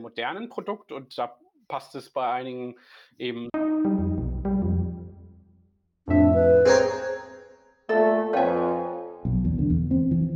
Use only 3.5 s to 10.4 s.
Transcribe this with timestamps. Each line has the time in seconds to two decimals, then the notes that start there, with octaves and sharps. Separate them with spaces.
3.54 D#4
3.85 G3
3.99 F2
4.18 B1
4.45 G3
4.62 F2
6.08 F2 A2 D4 E5
6.34 B4
6.66 C4 G#4 C5 C#5 A#5
7.89 A#2 A3 A4 E5
8.33 F2 B4 C#5 F5 G5 G#5
9.25 B1
9.45 E2
9.59 D3
9.70 E2
9.91 C4
10.11 E3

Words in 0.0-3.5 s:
modernen Produkt und da passt es bei einigen eben